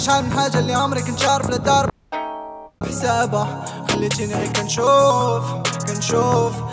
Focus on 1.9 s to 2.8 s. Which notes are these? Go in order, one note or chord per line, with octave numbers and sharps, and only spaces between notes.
A3 C#4 D#4 G4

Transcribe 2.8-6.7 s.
بحسابها خليتيني غير كنشوف كنشوف